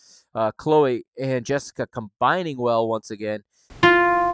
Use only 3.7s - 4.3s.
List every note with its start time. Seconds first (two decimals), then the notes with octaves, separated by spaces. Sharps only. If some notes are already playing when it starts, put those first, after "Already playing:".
3.83 F4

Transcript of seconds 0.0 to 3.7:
Uh, Cloé and Jessica combining well once again,